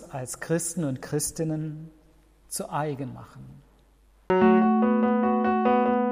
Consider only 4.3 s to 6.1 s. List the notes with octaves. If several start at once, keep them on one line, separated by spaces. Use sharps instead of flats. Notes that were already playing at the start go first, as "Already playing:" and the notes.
Already playing: F#3
A3 F#4
F#4
B3
B3
F#4
F#4
B3
B3